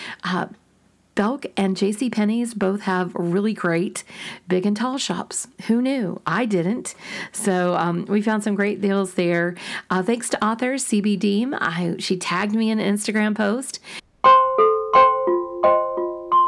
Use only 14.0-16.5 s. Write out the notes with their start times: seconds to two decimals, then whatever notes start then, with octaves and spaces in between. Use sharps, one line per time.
14.24 C5 G5 C6
14.58 A4
14.93 C5 G5 C6
15.27 F4
15.63 C5 D#5 G5 C6
15.97 F4
16.32 C6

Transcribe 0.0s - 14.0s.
uh, Belk and J.C. Penney's both have really great big and tall shops. Who knew? I didn't. So um, we found some great deals there. Uh, thanks to author CB Deem, I, she tagged me in an Instagram post,